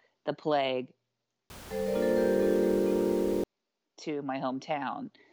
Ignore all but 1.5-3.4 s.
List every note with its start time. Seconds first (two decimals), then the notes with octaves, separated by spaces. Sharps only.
1.71 G3 A4 C5
1.86 A#4 D5
1.94 A#3 D4 F4
2.01 A4 C5
2.17 G3 G4 A#4
2.40 A#3 D4 F4 A4
2.63 G3 A4
2.86 A#3 D4 F4
3.09 G3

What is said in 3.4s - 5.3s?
to my hometown.